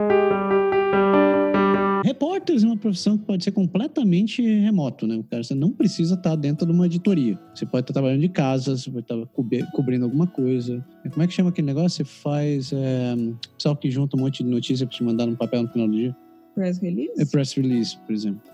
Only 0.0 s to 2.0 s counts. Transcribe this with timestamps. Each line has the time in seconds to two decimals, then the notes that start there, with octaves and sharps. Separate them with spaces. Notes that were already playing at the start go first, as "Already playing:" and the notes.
Already playing: G#3
0.10 G4
0.31 G3
0.51 G4
0.72 G4
0.93 G3
1.13 D4
1.34 D4
1.54 G3
1.74 G3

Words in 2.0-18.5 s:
Repórteres é uma profissão que pode ser completamente remoto, né? O cara, você não precisa estar dentro de uma editoria. Você pode estar trabalhando de casa, você pode estar cobri- cobrindo alguma coisa. Como é que chama aquele negócio? Você faz... É, pessoal que junta um monte de notícia para te mandar no papel no final do dia. Press release? É press release, por exemplo.